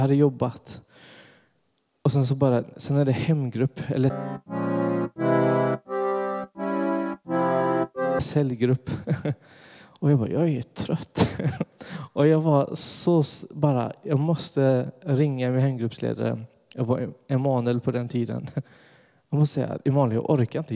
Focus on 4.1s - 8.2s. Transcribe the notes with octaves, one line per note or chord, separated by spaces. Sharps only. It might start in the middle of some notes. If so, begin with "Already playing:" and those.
Already playing: C#3 G3 C4
A#2 F3 G#3 C#4
C3 E3 G#3 E4
G3 C4 G4
G3 C#4 E4
C3 F3 C4 E4
C#3 F3 C4 G4 C5